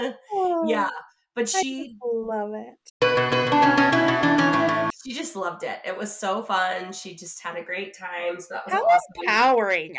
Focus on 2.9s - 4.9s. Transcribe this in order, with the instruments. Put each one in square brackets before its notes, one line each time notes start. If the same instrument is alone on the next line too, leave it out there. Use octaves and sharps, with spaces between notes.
[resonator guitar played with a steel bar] B2 B4
B2
B2 B4
B2
D4
B2 C#4
B2 C#4
B2 E4
B2
E3 D4
E3 C#4
A2 E4
A2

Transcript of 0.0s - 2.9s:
Yeah, but she love it.